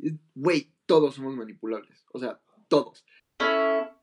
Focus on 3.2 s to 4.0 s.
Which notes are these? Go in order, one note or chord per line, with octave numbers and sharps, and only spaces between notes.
C#4 E4 A4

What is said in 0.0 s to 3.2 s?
Güey, todos somos manipulables, o sea, todos.